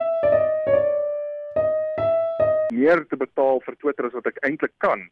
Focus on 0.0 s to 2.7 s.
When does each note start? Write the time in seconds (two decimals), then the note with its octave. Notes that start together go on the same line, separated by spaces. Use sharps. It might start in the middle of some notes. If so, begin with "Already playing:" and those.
Already playing: E5
0.23 D5
0.32 D#5
0.67 C#5
0.73 D5
1.56 D#5
1.98 E5
2.40 D#5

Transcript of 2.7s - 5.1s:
meer te betaal vir Twitter as wat ek eintlik kan.